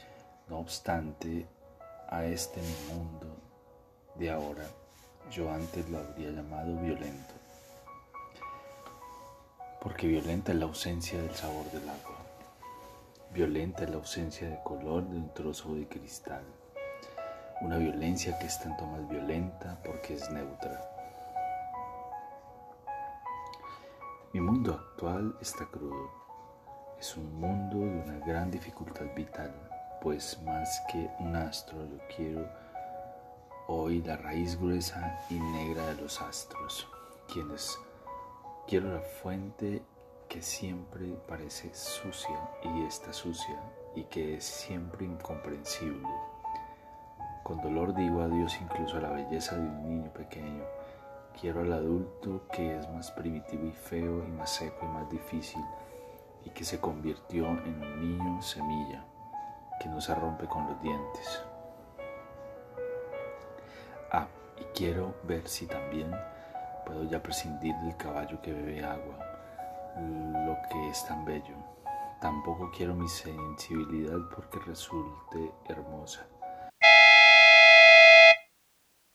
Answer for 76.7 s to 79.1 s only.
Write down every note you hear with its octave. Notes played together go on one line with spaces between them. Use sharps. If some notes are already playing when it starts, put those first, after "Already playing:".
E5 F5 G#5